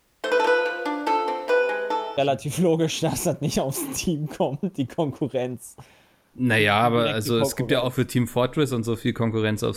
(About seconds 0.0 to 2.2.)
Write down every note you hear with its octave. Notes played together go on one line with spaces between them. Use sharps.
A3 C5
B4
A4
F3 B4
F3
D4
F3 A4
C4
C3 B4
G#3
E3 A4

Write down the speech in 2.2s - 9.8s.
relativ logisch, dass das nicht aufs Team kommt, die Konkurrenz. Naja, aber also es gibt ja auch für Team Fortress und so viel Konkurrenz auf